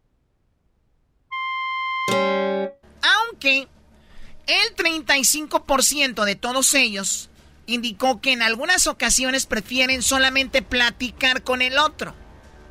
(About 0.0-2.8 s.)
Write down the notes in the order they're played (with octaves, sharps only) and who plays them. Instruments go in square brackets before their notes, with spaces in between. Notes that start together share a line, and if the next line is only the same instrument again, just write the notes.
[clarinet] C6
[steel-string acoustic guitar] G3 C#4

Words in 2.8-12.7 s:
Aunque el 35% de todos ellos indicó que en algunas ocasiones prefieren solamente platicar con el otro.